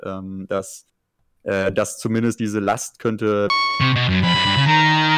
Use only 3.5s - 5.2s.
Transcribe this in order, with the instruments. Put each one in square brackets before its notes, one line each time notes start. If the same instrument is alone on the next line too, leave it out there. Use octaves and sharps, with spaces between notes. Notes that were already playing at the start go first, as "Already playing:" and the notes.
Already playing: [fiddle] C#6
[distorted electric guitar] C3
B2
F#2
[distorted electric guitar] F2 [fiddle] B5
[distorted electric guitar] F#2
G2
C#3
[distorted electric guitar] D#3 [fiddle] A#5